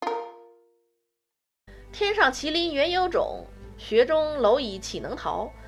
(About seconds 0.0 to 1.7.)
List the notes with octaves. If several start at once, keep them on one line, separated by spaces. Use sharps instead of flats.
F4 A#4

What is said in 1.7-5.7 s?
天上麒麟原有种，雪中蝼蚁岂能逃？